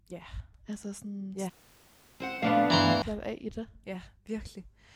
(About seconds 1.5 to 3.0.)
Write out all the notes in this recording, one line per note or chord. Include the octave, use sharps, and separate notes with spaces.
C4 C5 F#5
A#2 A3 B3 D4 F5
D2 G2 E3 E4 A#5 C6